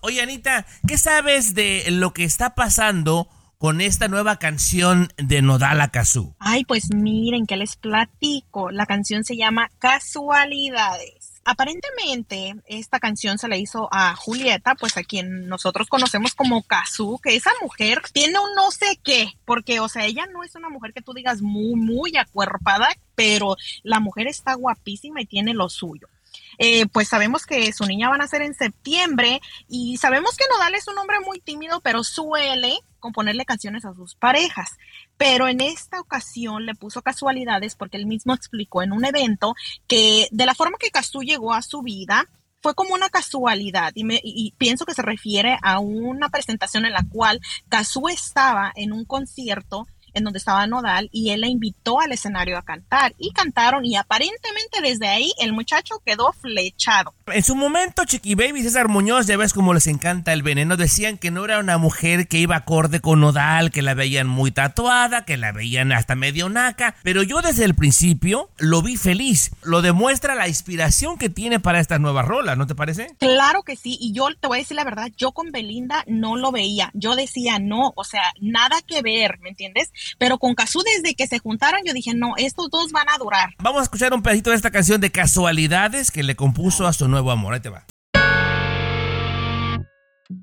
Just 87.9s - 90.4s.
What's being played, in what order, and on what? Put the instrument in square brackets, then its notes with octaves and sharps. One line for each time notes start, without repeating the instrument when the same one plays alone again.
[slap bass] F#1 [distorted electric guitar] A#3 A4 [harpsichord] C#5 [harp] F#6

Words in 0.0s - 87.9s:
Oye, Anita, ¿qué sabes de lo que está pasando con esta nueva canción de Nodal Akazú? Ay, pues miren que les platico. La canción se llama Casualidades. Aparentemente, esta canción se le hizo a Julieta, pues a quien nosotros conocemos como Kazu, que esa mujer tiene un no sé qué, porque, o sea, ella no es una mujer que tú digas muy, muy acuerpada, pero la mujer está guapísima y tiene lo suyo. Eh, pues sabemos que su niña va a nacer en septiembre y sabemos que Nodal es un hombre muy tímido, pero suele componerle canciones a sus parejas. Pero en esta ocasión le puso casualidades porque él mismo explicó en un evento que de la forma que Cazú llegó a su vida fue como una casualidad y, me- y- pienso que se refiere a una presentación en la cual Cazú estaba en un concierto en donde estaba Nodal y él la invitó al escenario a cantar y cantaron y aparentemente desde ahí el muchacho quedó flechado. En su momento, Chiqui Baby y César Muñoz, ya ves cómo les encanta el veneno, decían que no era una mujer que iba acorde con Nodal, que la veían muy tatuada, que la veían hasta medio naca, pero yo desde el principio lo vi feliz. Lo demuestra la inspiración que tiene para esta nueva rola, ¿no te parece? Claro que sí, y yo te voy a decir la verdad, yo con Belinda no lo veía, yo decía no, o sea, nada que ver, ¿me entiendes? Pero con Cazú desde que se juntaron yo dije, no, estos dos van a durar. Vamos a escuchar un pedacito de esta canción de Casualidades que le compuso a su nuevo amor. Ahí te va.